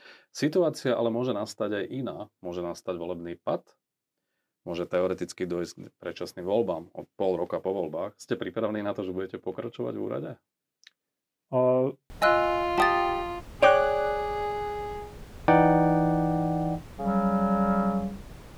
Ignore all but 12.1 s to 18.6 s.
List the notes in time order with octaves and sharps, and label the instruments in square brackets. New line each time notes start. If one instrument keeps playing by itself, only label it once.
[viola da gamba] F4 [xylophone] D#5 E6 F#6 [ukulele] G#5
[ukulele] G4 G5 [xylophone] A5 D#6 A6
[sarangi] G#4 [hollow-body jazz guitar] C#5 G5 [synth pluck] D5 D6 F#6
[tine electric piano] E3 D#4 D5 F#5 G5
[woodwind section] C#3 F#3 G3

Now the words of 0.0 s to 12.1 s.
Situácia ale môže nastať aj iná. Môže nastať volebný pad môže teoreticky dojsť k predčasným voľbám od pol roka po voľbách. Ste pripravení na to, že budete pokračovať v úrade? O,